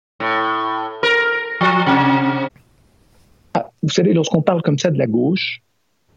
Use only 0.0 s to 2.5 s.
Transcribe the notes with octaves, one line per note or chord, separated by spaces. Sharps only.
A2
A#4
F3
C3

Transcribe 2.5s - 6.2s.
Ah, vous savez, lorsqu'on parle comme ça de la gauche,